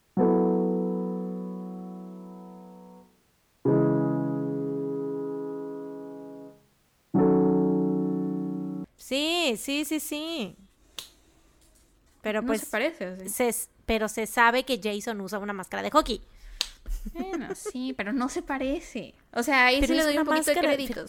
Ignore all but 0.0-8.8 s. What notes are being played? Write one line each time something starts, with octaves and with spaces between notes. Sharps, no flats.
F#3 B3 E4 A4
C#3 E3 G#3
D#3 F#3 C#4 F#4 A4